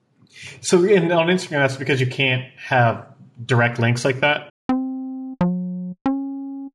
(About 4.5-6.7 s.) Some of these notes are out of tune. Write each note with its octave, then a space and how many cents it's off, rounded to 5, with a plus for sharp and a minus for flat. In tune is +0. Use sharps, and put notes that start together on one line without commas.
C4 +0
F#3 -40
C#4 -20